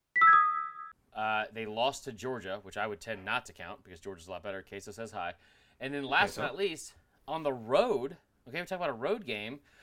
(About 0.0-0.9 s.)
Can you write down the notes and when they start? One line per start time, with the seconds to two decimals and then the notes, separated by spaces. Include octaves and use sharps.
0.16 B6
0.21 E6
0.27 G#6
0.33 D#6